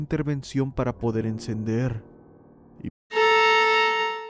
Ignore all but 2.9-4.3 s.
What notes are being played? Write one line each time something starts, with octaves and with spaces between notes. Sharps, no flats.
A4 A#5